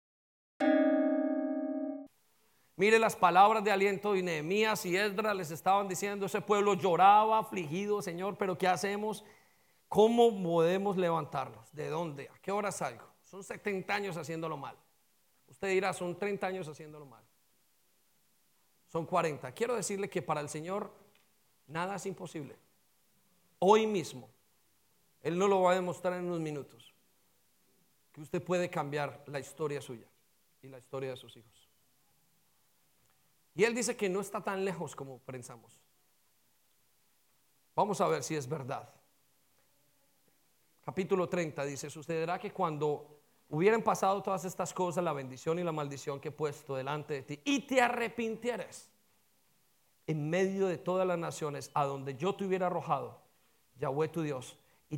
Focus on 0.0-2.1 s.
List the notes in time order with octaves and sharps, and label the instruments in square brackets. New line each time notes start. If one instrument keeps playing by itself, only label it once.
[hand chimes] C4 C#4 D#4 D5 D#5 G5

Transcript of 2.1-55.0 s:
Mire las palabras de aliento y Nehemías y Esdras les estaban diciendo, ese pueblo lloraba, afligido, Señor, pero ¿qué hacemos? ¿Cómo podemos levantarnos? ¿De dónde? ¿A qué hora salgo? Son 70 años haciéndolo mal. Usted dirá, son 30 años haciéndolo mal. Son 40. Quiero decirle que para el Señor nada es imposible. Hoy mismo, Él no lo va a demostrar en unos minutos, que usted puede cambiar la historia suya y la historia de sus hijos. Y Él dice que no está tan lejos como pensamos. Vamos a ver si es verdad capítulo 30 dice, sucederá que cuando hubieran pasado todas estas cosas, la bendición y la maldición que he puesto delante de ti, y te arrepintieras en medio de todas las naciones a donde yo te hubiera arrojado, Yahweh tu Dios, y